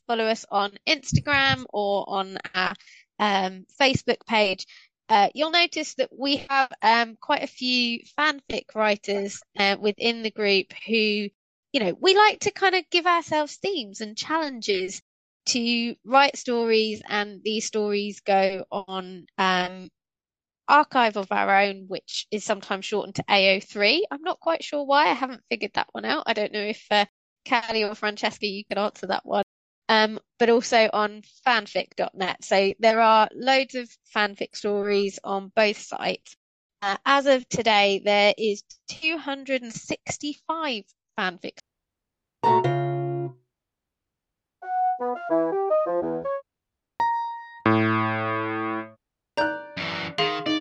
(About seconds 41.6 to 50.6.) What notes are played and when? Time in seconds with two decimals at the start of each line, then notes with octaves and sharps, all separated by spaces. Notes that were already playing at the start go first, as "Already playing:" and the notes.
42.43 A#2 A3 F#4 A4 A#5
42.64 C#3 F4
44.62 F#5
44.99 B3
45.16 F5
45.30 E3
45.52 G4
45.70 D#5
45.86 F3
46.02 E2
46.24 C#5
47.00 A#5
47.66 A2
49.37 D5 A#5 F#6 G6
49.77 F#2 E3
50.18 D#3 G#4 F5 C6
50.46 D#4 D5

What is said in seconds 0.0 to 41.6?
follow us on Instagram or on our um, Facebook page, uh, you'll notice that we have um, quite a few fanfic writers uh, within the group who, you know, we like to kind of give ourselves themes and challenges to write stories, and these stories go on um, archive of our own, which is sometimes shortened to AO3. I'm not quite sure why. I haven't figured that one out. I don't know if uh, Kally or Francesca, you can answer that one. Um, but also on fanfic.net. So there are loads of fanfic stories on both sites. Uh, as of today, there is 265 fanfic